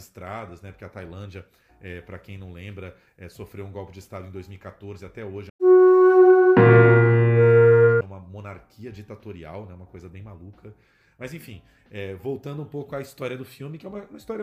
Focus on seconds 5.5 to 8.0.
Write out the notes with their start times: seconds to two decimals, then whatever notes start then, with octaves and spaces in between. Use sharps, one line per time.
5.61 F#4
6.57 A#2
7.36 A#4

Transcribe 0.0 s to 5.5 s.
estradas, né, porque a Tailândia, é, para quem não lembra, é, sofreu um golpe de Estado em 2014, até hoje